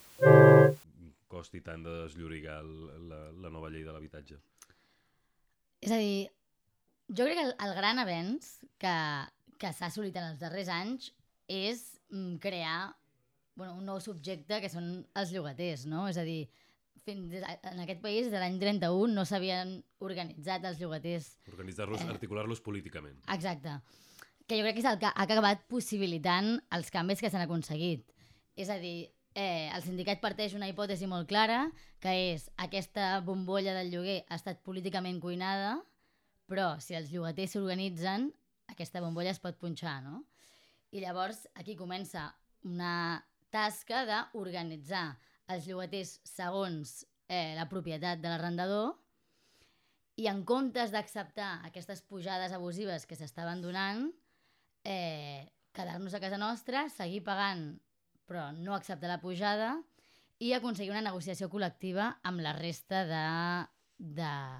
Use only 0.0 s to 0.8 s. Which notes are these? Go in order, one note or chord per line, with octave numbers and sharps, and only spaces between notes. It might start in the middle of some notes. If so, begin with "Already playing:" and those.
B2 D3 E4 G4 C5 C#5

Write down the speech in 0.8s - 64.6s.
costi tant de desllorigar la, la nova llei de l'habitatge? És a dir, jo crec que el, el gran avenç que, que s'ha assolit en els darrers anys és mm, crear bueno, un nou subjecte que són els llogaters, no? És a dir, fins en aquest país, de l'any 31, no s'havien organitzat els llogaters. Organitzar-los, eh, articular-los políticament. Exacte. Que jo crec que és el que ha acabat possibilitant els canvis que s'han aconseguit. És a dir, eh, el sindicat parteix una hipòtesi molt clara, que és aquesta bombolla del lloguer ha estat políticament cuinada, però si els llogaters s'organitzen, aquesta bombolla es pot punxar, no? I llavors aquí comença una tasca d'organitzar els llogaters segons eh, la propietat de l'arrendador i en comptes d'acceptar aquestes pujades abusives que s'estaven donant, eh, quedar-nos a casa nostra, seguir pagant però no acceptar la pujada i aconseguir una negociació col·lectiva amb la resta de, de,